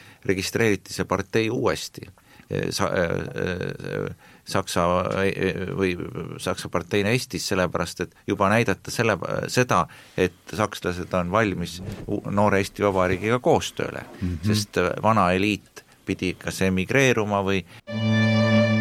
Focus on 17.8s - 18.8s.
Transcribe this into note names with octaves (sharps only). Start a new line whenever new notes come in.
A2 D5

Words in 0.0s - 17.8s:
registreeriti see partei uuesti sa-, Saksa või Saksa parteina Eestis, sellepärast et juba näidata selle, seda, et sakslased on valmis noore Eesti Vabariigiga koostööle. Mm, -hmm. sest vana eliit pidi kas emigreeruma või,